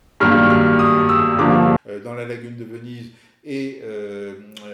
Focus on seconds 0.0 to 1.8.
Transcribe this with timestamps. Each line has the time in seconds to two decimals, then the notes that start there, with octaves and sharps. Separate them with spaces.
0.20 G2 D#3 F#3 A#3 F6
0.50 F6
0.79 D#6
1.09 E6
1.38 G2 D3 F3 A#3 D6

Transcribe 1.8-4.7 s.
dans la lagune de Venise et euh,